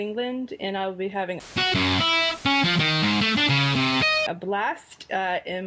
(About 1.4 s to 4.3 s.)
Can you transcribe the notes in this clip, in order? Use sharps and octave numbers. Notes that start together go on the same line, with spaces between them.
F#4
F#2
E4
C#4
F3
D#3
G#2
A3
D4
C#3
C3
D#5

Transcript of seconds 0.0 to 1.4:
England and I will be having